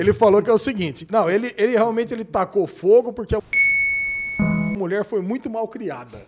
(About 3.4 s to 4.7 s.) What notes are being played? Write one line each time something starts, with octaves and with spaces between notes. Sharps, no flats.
C#7
E3 G#3